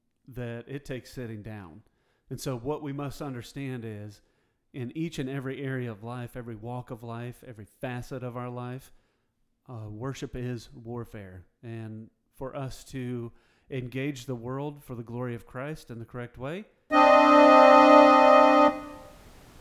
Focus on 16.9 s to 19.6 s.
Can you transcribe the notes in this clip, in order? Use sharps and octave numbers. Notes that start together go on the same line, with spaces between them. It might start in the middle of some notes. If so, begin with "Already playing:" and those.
C4 D4 D#5